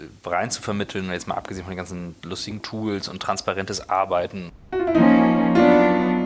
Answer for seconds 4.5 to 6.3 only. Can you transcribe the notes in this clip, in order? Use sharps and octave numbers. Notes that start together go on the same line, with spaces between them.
F#4
F4
E4
F3 A#3 C#4 D#4
F#3 B3 D4 F4